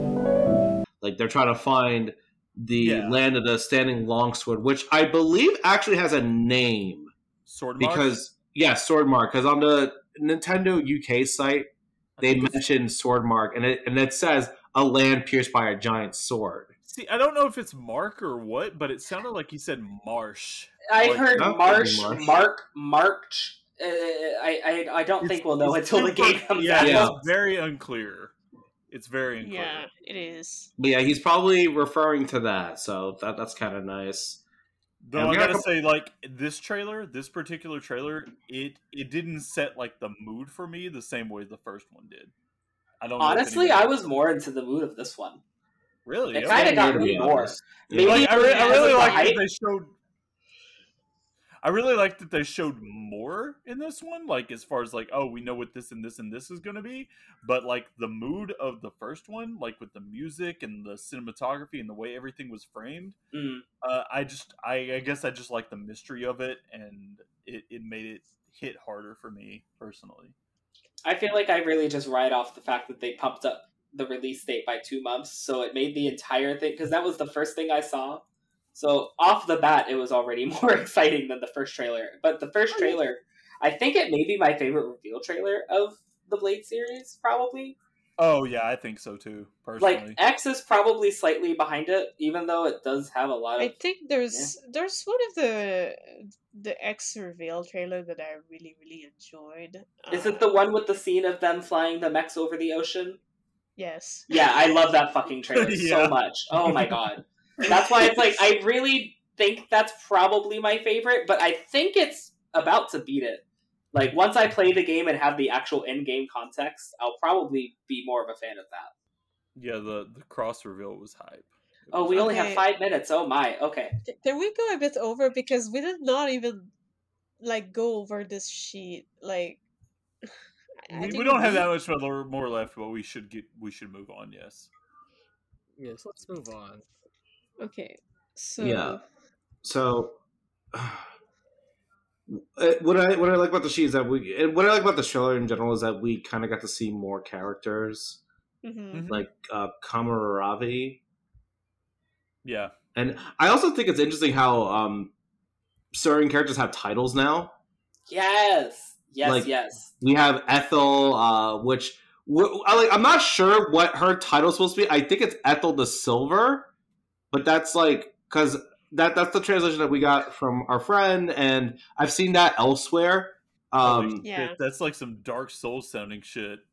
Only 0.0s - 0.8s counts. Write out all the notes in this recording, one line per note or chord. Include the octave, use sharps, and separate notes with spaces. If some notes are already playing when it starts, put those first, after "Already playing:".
Already playing: D3 G3 B3
B4
C#5
D5
A2 E3 G3 E5